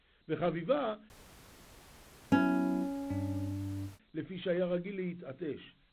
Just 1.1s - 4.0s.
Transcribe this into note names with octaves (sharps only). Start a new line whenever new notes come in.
F#3 B3 C#4 E4
G2 D4